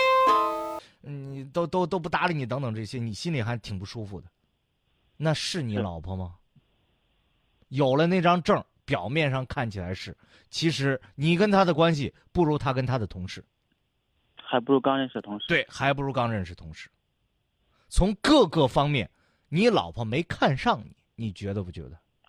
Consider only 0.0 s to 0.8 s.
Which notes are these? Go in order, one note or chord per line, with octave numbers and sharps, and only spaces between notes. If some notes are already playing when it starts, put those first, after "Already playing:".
Already playing: C5 C6
E4 A4 D#5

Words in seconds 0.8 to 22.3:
你都都都不搭理你等等这些，你心里还挺不舒服的。那是你老婆吗？有了那张证，表面上看起来是，其实你跟他的关系不如他跟他的同事，还不如刚认识同事。对，还不如刚认识同事。从各个方面，你老婆没看上你，你觉得不觉得？